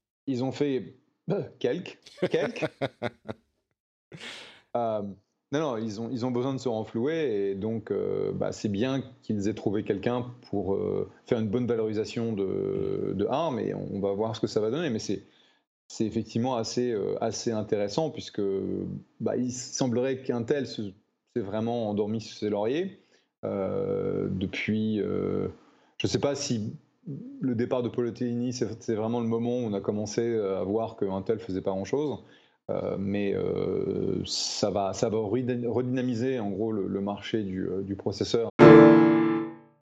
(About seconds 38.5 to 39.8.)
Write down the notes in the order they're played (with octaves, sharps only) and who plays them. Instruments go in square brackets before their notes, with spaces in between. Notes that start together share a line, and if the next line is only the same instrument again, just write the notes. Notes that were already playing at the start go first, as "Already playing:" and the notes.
[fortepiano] A#2 D3 E3